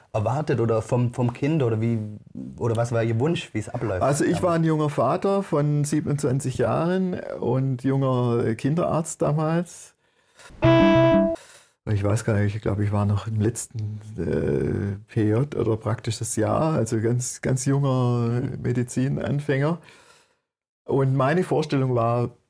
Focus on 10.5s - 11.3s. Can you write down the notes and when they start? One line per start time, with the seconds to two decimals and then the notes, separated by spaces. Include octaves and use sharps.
10.63 C3 E4
10.80 G3 D4
10.95 C3
11.12 G3 D4